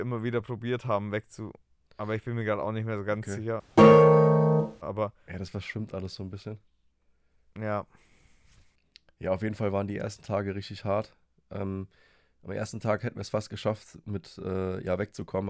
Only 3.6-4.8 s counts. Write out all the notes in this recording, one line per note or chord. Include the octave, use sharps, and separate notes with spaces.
D#3 A3 A#4 C5 C#5